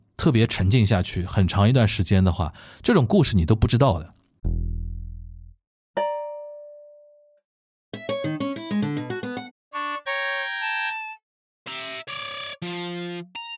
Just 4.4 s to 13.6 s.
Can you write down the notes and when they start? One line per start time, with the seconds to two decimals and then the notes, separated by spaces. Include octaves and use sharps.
4.44 E1
5.97 D5 A#5
7.93 E5
8.09 C#5
8.24 D#3
8.40 C#4
8.56 E4
8.71 G#3
8.82 D3
8.97 B2
9.10 F#4
9.23 B3
9.37 F#5
9.73 D4 C#6
10.06 C#5 G5 A#5 G#6
10.61 A5
11.67 E5 A#5
12.08 C#5 D5
12.62 F3
13.36 A#5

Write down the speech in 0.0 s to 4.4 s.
特别沉浸下去很长一段时间的话，这种故事你都不知道的，